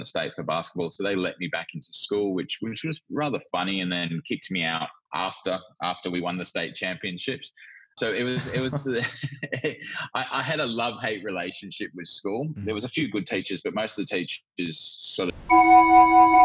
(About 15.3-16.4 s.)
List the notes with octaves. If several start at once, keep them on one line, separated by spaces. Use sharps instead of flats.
E4 F#5